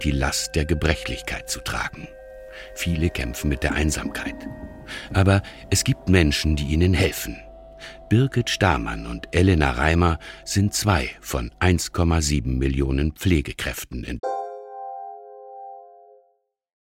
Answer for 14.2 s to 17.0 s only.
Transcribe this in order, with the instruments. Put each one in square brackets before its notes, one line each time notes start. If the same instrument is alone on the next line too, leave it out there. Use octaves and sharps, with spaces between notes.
[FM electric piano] G#4 C5 F5 G5